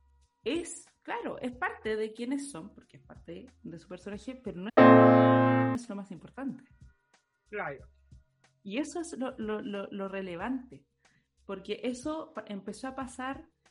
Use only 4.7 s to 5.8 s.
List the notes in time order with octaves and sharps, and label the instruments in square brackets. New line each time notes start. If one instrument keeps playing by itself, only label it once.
[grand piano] A#2 C4 A4 D#5